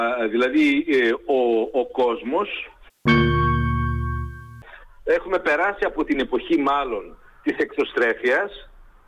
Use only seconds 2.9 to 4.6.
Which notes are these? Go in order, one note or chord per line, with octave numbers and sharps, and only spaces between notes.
D2 A#2 C#6 G6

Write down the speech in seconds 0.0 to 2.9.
δηλαδή ε, ο, ο κόσμος